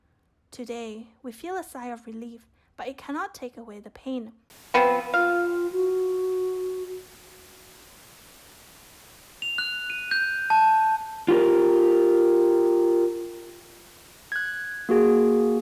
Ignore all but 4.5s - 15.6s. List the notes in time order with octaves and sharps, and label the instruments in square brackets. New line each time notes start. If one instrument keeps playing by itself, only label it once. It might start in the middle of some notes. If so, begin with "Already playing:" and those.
[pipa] F3 B3 C4
[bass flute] F4 [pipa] F5
[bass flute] F#4
[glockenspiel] F7
F#6
D#7
G6
A5
[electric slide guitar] F4 G4 A#4
[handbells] F#6 G#6
A#3 F#4 G#4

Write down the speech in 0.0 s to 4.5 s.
Today, we feel a sigh of relief, but it cannot take away the pain